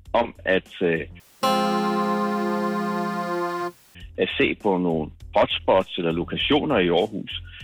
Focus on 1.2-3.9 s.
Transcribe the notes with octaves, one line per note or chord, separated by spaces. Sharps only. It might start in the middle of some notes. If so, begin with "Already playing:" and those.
F3 G#3 C4 F4